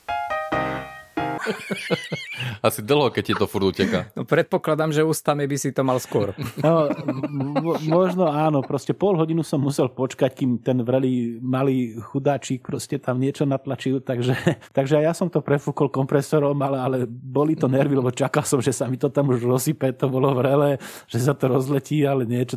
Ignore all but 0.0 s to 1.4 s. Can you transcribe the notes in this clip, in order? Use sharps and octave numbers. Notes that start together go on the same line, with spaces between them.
F5 G#5
D#5 G5
C2 C3 D#3 D#5 G5
C3 D#3 F5 G#5